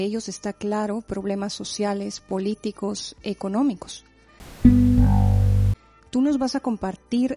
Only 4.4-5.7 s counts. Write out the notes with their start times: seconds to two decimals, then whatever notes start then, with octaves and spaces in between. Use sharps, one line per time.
4.64 G1 B3
4.97 G1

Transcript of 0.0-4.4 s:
ellos está claro problemas sociales, políticos, económicos.